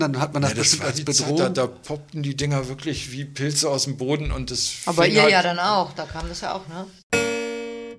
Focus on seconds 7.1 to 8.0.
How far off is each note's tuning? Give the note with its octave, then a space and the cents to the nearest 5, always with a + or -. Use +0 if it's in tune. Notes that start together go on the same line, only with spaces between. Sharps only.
A#3 +0 C#4 +45 F5 +30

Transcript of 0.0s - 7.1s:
Dann hat man das, Ja, das bestimmt als die Zeit, Bedrohung. da, da poppten die Dinger wirklich wie Pilze aus dem Boden und das Aber ihr halt- ja dann auch, da kam das ja auch, ne?